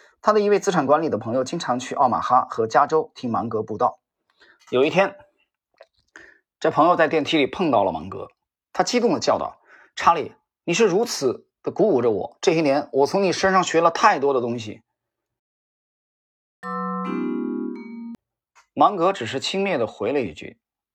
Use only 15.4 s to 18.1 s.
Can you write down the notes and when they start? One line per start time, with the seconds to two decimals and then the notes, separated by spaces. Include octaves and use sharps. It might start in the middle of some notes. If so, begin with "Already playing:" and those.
16.63 F#3 B4 C6 D6 E6
17.05 G#3 B3 C#4 D#4 F4 G4
17.76 A#3